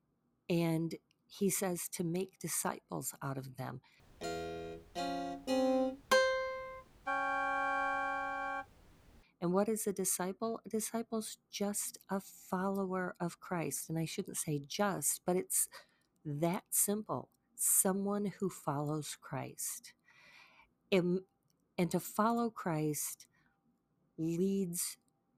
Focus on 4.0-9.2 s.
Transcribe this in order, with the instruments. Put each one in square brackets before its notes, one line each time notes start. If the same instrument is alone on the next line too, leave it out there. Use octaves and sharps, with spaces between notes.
[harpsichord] E2 F5
F3 C#4
[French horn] C4 [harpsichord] C#4 G#4
[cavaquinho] C5
[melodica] C#4 G5